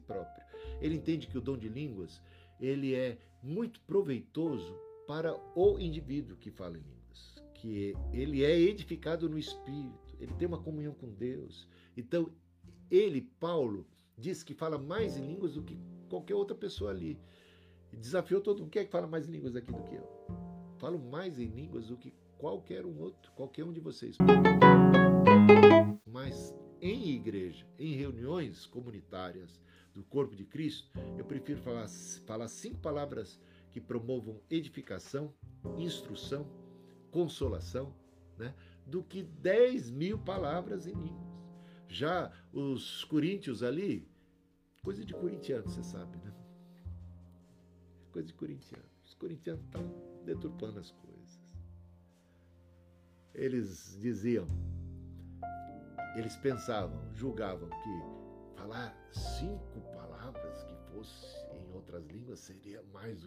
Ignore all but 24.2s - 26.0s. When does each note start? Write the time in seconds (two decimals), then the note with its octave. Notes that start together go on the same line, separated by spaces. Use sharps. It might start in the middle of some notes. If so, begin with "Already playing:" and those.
Already playing: E2 C#3 F#3
24.29 G#4
24.45 A4
24.61 E2 C#3 F#3 B4
24.94 C#5
25.26 G#2 B4
25.30 G#3
25.49 G#4
25.56 A4
25.63 G#4
25.70 E4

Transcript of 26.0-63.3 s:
Mas em igreja, em reuniões comunitárias do corpo de Cristo, eu prefiro falar, falar cinco palavras que promovam edificação, instrução, consolação, né, do que dez mil palavras em línguas. Já os coríntios ali, coisa de corintiano, você sabe, né? Coisa de corintiano. Os corintianos estão deturpando as coisas. Eles diziam, eles pensavam, julgavam que falar cinco palavras que fosse em outras línguas seria mais do